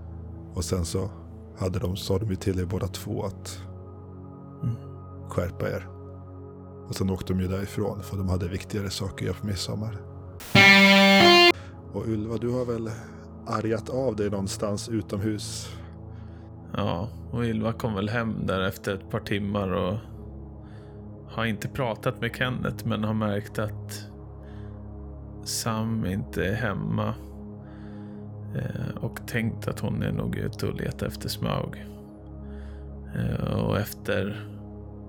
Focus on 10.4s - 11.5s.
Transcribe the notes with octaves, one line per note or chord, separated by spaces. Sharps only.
G3
F4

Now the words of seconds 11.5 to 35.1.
Och Ylva, du har väl argat av dig någonstans utomhus? Ja, och Ylva kom väl hem där efter ett par timmar och har inte pratat med Kenneth men har märkt att Sam inte är hemma. Eh, och tänkt att hon är nog ute och letar efter Smaug. Eh, och efter,